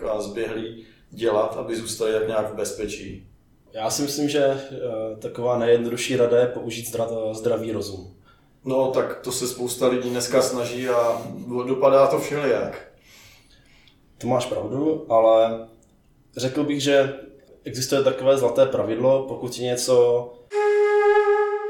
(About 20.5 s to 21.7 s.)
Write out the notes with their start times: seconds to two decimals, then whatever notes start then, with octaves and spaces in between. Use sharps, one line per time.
20.52 G#4